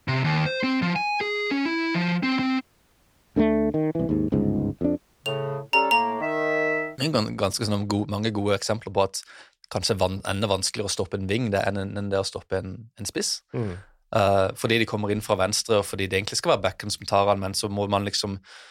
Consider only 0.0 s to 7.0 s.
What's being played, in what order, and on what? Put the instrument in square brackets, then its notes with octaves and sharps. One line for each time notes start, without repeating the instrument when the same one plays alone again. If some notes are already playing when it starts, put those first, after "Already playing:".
[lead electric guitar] C3
D#2
C5
C4
F3
G#5
G#4
C#4
E4
F3
C4
C4
[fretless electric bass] D2 D3 D#3 A3
D#3
C2 E3
D#2 G#2
G1 C#2 G#2
F2 D4
[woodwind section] A2 C#3 [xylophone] F7
[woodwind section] G3 C#4 A4 [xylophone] A#5
[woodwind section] A2 A#3 [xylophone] A#5
[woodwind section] D#3 E5